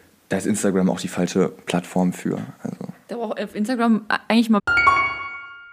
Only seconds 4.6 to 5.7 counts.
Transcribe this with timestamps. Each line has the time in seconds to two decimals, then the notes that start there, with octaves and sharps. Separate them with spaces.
4.67 F6
4.77 C#7
4.87 C#6
4.96 C#7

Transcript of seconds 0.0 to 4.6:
da ist Instagram auch die falsche Plattform für. Also. Da braucht auf Instagram eigentlich mal